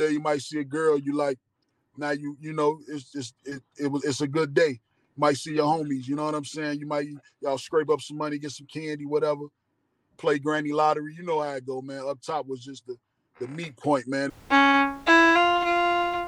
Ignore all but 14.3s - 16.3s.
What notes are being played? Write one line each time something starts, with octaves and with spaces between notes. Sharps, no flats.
C#4
E4
F4
F4